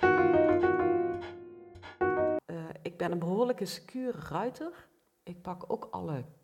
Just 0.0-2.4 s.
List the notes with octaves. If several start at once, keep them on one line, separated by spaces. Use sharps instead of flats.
F#4
F4
D#4
F4
F#4
F4
F#4
D#4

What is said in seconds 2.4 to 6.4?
Uh, ik ben een behoorlijke secure ruiter. Ik pak ook alle